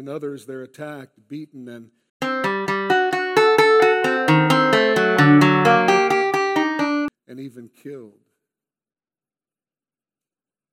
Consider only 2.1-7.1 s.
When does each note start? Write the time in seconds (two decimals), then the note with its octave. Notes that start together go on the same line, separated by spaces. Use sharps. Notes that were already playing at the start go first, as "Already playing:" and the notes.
2.22 C4
2.44 G3
2.68 G3
2.90 F#4
3.13 F#4
3.37 A4
3.58 A4
3.82 F#4
4.04 C4
4.28 D#3
4.50 C4
4.73 A3
4.96 F#3
5.18 D3
5.41 F#3
5.65 A#3
5.88 G4
6.10 G4
6.34 G4
6.56 D#4
6.79 D4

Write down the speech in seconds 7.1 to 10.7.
and even killed.